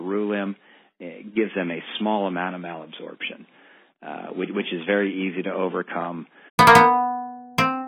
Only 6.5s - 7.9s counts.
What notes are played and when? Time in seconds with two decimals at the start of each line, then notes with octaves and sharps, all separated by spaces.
6.59 B3
6.67 A#3
6.75 B3
7.58 C4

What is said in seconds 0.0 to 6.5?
roux limb gives them a small amount of malabsorption uh, which, which is very easy to overcome.